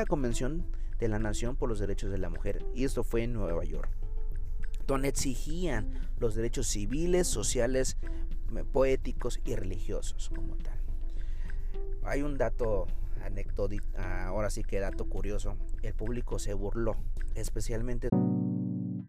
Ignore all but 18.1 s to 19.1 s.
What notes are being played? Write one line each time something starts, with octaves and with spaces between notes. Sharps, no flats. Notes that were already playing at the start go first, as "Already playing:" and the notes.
A2 C3 F#3 A3 B3 D4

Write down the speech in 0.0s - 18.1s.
convención de la Nación por los Derechos de la Mujer, y esto fue en Nueva York, donde exigían los derechos civiles, sociales, poéticos y religiosos como tal. hay un dato anecdótico, ahora sí que dato curioso. El público se burló, especialmente